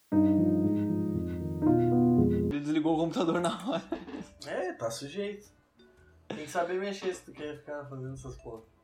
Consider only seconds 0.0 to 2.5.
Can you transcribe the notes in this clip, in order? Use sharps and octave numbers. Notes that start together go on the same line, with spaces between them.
G2 D#4
F3
G#2
F3
F2
D#3
D#4
B2 F4
B3
F2 G#3